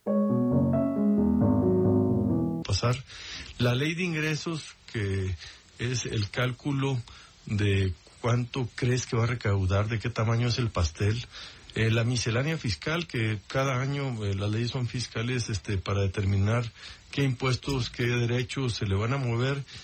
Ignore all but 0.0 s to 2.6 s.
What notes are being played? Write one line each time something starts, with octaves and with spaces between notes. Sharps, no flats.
G#3 C#5
B2
F#1
C#4 E5
G#3
E2
G#1
F#3
G#1
E1
E3